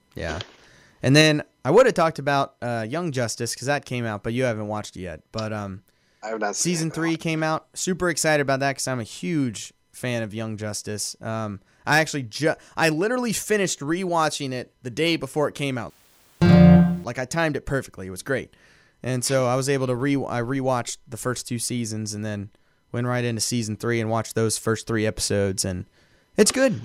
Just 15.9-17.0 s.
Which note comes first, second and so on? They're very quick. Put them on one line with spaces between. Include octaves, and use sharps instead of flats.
F3 G#2 D3 F2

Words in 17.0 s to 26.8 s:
Like I timed it perfectly. It was great, and so I was able to re I rewatched the first two seasons and then went right into season three and watched those first three episodes and it's good.